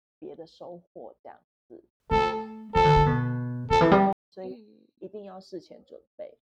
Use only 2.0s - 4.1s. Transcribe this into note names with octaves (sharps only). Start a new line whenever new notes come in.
A3 A4
E3 A4
D3
D3
B2
D3 A4
E3
G3